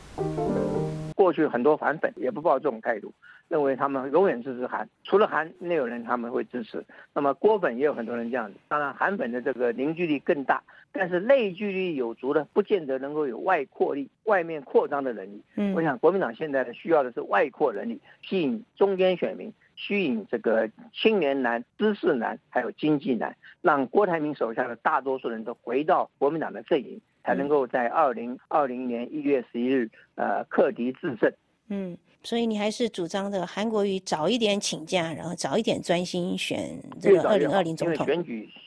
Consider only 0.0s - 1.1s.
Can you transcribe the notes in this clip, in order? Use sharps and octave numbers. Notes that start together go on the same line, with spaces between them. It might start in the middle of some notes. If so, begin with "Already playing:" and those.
D#3 D#4 G4
F4 A4
G3 A#3 D4
A4 C5
A4
D#3 G4 A#4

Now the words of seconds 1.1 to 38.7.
过去很多反粉也不抱这种态度，认为他们永远支持韩，除了韩内有人他们会支持。那么郭粉也有很多人这样子。当然韩粉的这个凝聚力更大，但是内聚力有足的，不见得能够有外扩力、外面扩张的能力。嗯，我想国民党现在的需要的是外扩能力，吸引中间选民。吸引这个青年男、知识男，还有经济男，让郭台铭手下的大多数人都回到国民党的阵营，才能够在二零二零年一月十一日，呃，克敌制胜。嗯，所以你还是主张的韩国瑜早一点请假，然后早一点专心选这个二零二零总统选举。